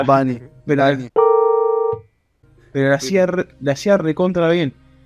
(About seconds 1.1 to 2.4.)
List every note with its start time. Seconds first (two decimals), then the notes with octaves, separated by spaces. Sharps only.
1.16 A4 A#4 G5 A#5 D6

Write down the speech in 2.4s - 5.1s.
pero la hacía, re- la hacía recontra bien.